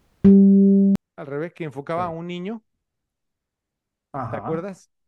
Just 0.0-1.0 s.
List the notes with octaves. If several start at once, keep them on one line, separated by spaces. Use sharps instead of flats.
G3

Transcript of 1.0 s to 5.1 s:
al, revés, que enfocaba a un niño, ¿te acuerdas?